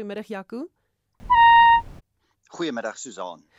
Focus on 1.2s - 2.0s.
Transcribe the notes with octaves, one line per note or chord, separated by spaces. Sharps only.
B5
A#5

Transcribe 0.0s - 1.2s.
Goeiemôre Jaco.